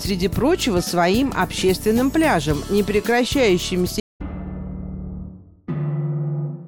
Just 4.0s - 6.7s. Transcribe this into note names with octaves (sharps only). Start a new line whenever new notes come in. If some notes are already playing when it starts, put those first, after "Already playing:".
D1 G#1 F#2 D4
D3 E3 F3 B3